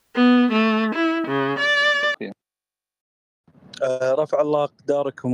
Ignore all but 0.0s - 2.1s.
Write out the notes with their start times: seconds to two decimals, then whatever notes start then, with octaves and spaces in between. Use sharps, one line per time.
0.15 B3
0.51 A3
0.94 E4
1.27 C#3
1.58 D5